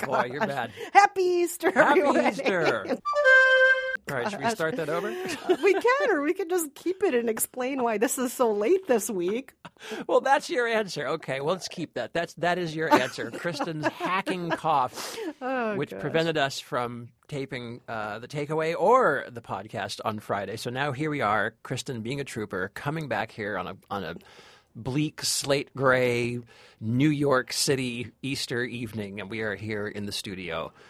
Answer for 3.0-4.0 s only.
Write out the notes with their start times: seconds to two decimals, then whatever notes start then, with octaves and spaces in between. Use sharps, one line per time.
3.05 D6
3.14 D5
3.24 C5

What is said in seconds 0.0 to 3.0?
Boy, you're bad. Happy Easter, Happy everyone. Easter.